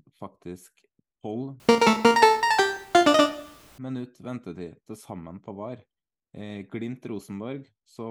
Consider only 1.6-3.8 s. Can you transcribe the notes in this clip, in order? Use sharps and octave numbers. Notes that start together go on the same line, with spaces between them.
A#3 A#4
A#4
A3 A4
A#3 A#4
A#5
A4 A5
A#5
A5
G4 G5
F4 F5
D4 D5
D#5
D4 D5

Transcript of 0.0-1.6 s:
faktisk tolv